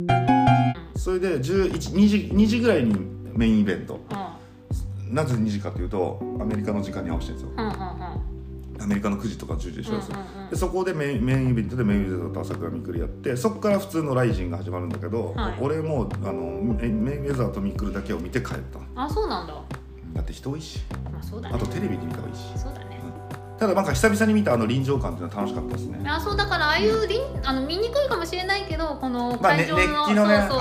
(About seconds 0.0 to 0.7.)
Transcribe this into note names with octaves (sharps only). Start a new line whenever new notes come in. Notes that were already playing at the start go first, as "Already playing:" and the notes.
Already playing: F3
B2 F5 G5
C4 F#5 G#5
B2 F5 G5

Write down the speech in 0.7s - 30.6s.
うん。それで11 2時 ,2 時ぐらいに メインイベント。うん。なぜ2時かというとアメリカの時間に合わせてるんですよ。うんうんうん。アメリカの9時とか10時でしょ、うんうんうん。でそこでメインメインイベントでメインイベントと朝倉未来やってそこから普通のライジンが始まるんだけど、はい。俺もうあのメメインウェザーとミクルだけを見て帰った。のあそうなんだ。だって人多いし。まあそうだね。あとテレビで見た方がいいし。そうだねただなんか久々に見たあの臨場感っていうのは楽しかったですね。あそうだからああいうリンあの見にくいかもしれないけどこのまあ、ね、会場熱の、気のねそうそうそう。